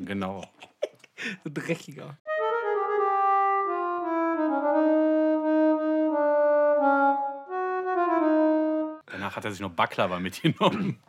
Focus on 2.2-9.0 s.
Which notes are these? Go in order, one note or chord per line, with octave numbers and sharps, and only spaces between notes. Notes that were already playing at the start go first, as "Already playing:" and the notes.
D#5
A4
A#4
G#4
G4
G#4
G4
F4
E4
D#4
C#4
D4
D#4
D#4
D#4
D4
C#4
F#4
F#4
F4
E4
D#4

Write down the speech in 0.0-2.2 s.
genau. So dreckiger.